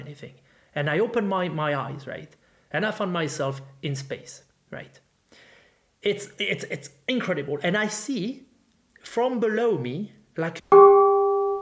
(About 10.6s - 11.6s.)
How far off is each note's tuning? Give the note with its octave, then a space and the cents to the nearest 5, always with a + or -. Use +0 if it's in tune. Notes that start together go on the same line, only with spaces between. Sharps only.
G4 +35 G5 +0 D6 -30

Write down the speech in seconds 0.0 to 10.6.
anything. And I open my, my eyes, right? And I found myself in space, right? It's, it's, it's incredible. And I see from below me like